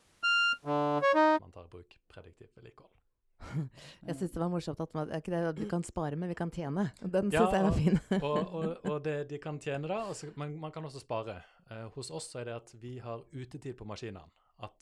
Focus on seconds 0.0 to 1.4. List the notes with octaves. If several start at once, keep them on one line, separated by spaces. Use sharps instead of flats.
F6
D3
C#5
D#4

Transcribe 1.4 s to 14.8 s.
man tar i bruk prediktivt vedlikehold. Jeg syns det var morsomt at man, ikke det du vi kan spare, men vi kan tjene. Den Ja, syns jeg var fin. og, og, og det de kan tjene da, Også, men man kan også spare. Eh, hos oss så er det at vi har utetid på maskinene. At